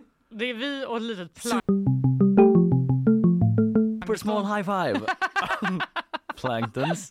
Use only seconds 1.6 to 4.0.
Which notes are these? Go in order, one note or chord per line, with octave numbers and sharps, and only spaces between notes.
G3
C3
C3
G3
A3 G4
F3
C3
C3
A3
F3
A2
A3
A3